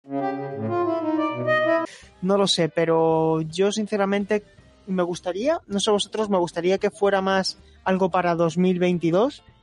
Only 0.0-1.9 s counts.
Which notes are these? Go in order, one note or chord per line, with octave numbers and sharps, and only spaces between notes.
C#3
G4
C#3
A2
F4
E4
D#4
D5
B2
D#5
E4